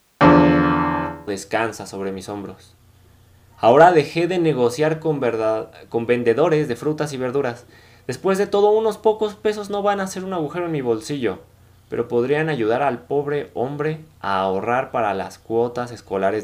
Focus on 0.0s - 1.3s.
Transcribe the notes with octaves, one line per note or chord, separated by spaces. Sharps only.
E2 D3 F3